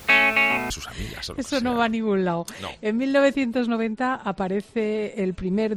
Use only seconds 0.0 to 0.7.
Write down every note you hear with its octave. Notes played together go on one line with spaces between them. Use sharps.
A3 C#4
C#4
B2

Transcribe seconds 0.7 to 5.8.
sus amigas. o lo Eso no va a ningún lado. No. En 1990 aparece el primer